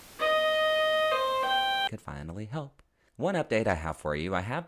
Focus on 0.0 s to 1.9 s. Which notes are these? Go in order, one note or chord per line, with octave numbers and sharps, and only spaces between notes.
D#5
C5
G5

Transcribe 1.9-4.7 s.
could finally help. One update I have for you I have